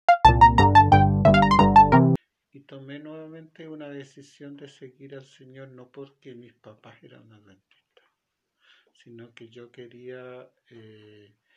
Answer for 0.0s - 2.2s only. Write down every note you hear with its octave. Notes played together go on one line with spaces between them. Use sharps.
F5
C2 A#2 A5
A#5
G1 G2 D3 A#5
A5
G1 G2 D3 G5
G1 G2 D3 E5
F5
A#5
C6
G1 G2 D3 A#5
A5
C3 E3 A#4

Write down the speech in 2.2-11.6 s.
y tomé nuevamente una decisión de seguir al Señor, no porque mis papás eran adventistas sino que yo quería, eh,